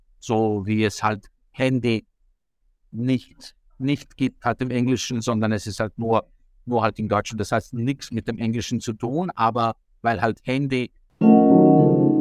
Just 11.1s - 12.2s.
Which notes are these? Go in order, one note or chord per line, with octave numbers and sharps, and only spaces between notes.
F3 A3 C#4 F4 A#4 D#5 F#5
D#3 F#3
C#3 F3 A3 D#4 A4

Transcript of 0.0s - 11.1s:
so, wie es halt Handy nicht, nicht gibt halt im Englischen, sondern es ist halt nur, nur halt im Deutschen. Das heißt nichts mit dem Englischen zu tun, aber weil halt Handy